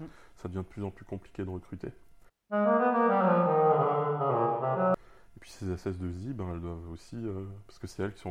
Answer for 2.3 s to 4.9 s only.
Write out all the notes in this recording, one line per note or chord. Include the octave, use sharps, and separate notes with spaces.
G#3
A#3
B3
A#3
G3
F#3
F3
D#3
D#3
D3
C#3
D3
C#3
B2
A#2
C3
F#3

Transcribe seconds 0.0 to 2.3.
Mhm. Ça devient de plus en plus compliqué de recruter.